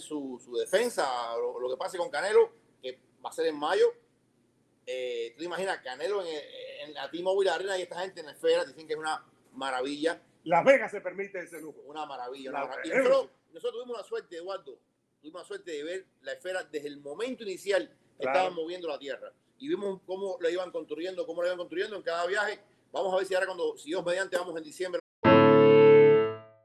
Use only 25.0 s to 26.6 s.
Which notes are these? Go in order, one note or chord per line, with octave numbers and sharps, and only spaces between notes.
A2 D3 C4 A4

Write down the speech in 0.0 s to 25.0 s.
su, su defensa, lo, lo, que pase con Canelo, que va a ser en mayo. Eh, tú te imaginas, Canelo en, en la T-Mobile Arena y esta gente en la esfera dicen que es una maravilla. Las Vegas se permite ese lujo. Una maravilla. Una maravilla. Nosotros, nosotros, tuvimos la suerte, Eduardo, tuvimos la suerte de ver la esfera desde el momento inicial que claro. estaban moviendo la Tierra. Y vimos cómo la iban construyendo, cómo la iban construyendo en cada viaje. Vamos a ver si ahora cuando, si Dios mediante, vamos en diciembre